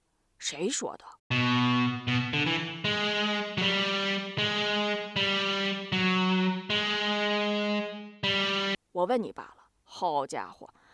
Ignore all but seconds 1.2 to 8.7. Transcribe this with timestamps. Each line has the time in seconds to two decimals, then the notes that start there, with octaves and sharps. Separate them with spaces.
1.31 B2
2.08 B2
2.33 D3
2.46 E3
2.85 G#3
3.58 F#3
3.62 G3
4.38 G#3
5.16 G3
5.92 F#3
6.70 G#3
8.24 G3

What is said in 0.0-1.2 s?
谁说的？